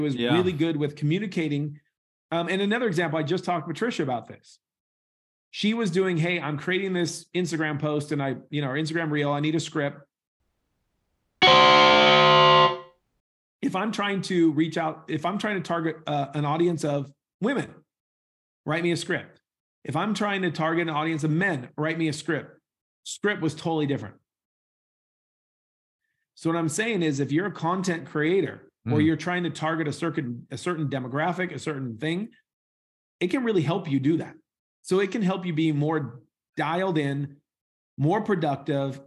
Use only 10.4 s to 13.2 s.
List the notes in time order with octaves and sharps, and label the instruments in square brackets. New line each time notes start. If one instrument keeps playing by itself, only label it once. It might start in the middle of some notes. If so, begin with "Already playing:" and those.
[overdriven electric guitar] F#4 C5